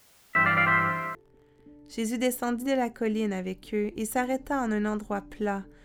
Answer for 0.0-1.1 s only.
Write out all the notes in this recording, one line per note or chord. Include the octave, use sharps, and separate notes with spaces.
G2 E3 G3 C5 E5
D5 F5
D5 F5
C5 E5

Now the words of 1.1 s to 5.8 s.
Jésus descendit de la colline avec eux et s'arrêta en un endroit plat